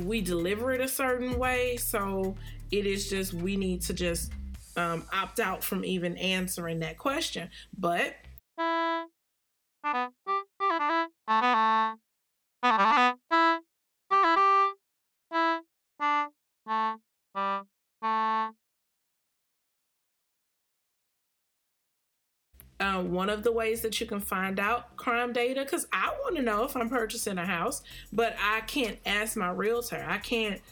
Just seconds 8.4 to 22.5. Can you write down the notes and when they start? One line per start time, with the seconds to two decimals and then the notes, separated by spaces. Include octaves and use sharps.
8.59 E4
9.85 D4
9.94 B3
10.28 G4
10.61 G4
10.71 E4
10.80 D4
10.90 E4
11.29 A3
11.41 B3
11.54 A3
12.64 B3
12.71 A3
12.78 G3
12.85 A3
12.92 D4
12.97 B3
13.32 E4
14.12 G4
14.24 E4
14.37 G4
15.34 E4
16.01 D4
16.69 A3
17.36 G3
18.04 A3